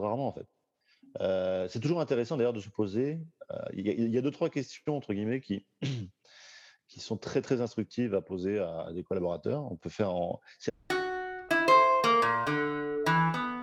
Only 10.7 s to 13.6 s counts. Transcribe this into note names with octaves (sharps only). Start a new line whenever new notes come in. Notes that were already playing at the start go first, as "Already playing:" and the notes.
F#4
E4
C5
A#3
A#2
D3
E3
B3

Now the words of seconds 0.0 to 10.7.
rarement en fait. Euh, c'est toujours intéressant d'ailleurs de se poser. Euh, il y, a deux trois questions entre guillemets qui qui sont très très instructives à poser à, des collaborateurs. On peut faire, en... c'est